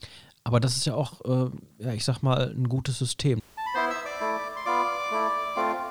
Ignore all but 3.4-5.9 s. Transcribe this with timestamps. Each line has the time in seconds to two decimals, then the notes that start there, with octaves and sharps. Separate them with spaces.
3.57 A5
3.66 B5
3.74 B3 E4 C5 C6
3.90 E5 E6
4.05 D5 D6
4.20 A3 E4
4.56 C6
4.66 B3 F4 D5 D6
5.11 A3 E4
5.56 A3 C4 F4